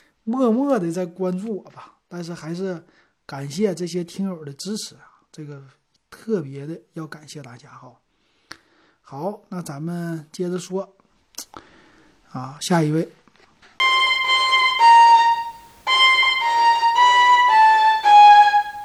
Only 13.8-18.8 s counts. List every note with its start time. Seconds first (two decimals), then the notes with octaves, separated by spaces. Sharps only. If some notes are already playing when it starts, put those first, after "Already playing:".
Already playing: C6
14.26 C6
14.80 A#5
15.88 C6
16.42 A#5
16.96 B5
17.50 A5
18.04 G#5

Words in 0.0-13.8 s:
默默的在关注我吧。但是还是感谢这些听友的支持啊，这个。特别的要感谢大家哈，好，那咱们接着说，啊，下一位，